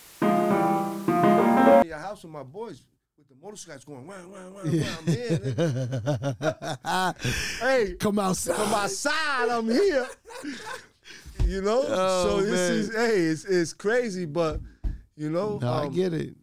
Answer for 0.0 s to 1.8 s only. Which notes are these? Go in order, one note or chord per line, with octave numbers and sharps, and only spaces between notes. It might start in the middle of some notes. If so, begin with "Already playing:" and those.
F3 G#3
E3 G3
F3
F3 G#3
G3 A#3
C4
A#3 C#4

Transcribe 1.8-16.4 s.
of your house with my boys with the motorcycles going. Wah, wah, wah, wah. I'm here. hey, Come outside. from outside, I'm here. You know, Oh, so this is hey, it's it's crazy, but you know, No, I um, get it.